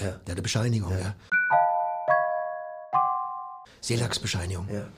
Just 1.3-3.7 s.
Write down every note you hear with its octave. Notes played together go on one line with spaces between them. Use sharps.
F#6 D7
D#5 F5 G5 A5 B5
D#5 F5 B5 C#6 G#6
F#5 G5 C6 D6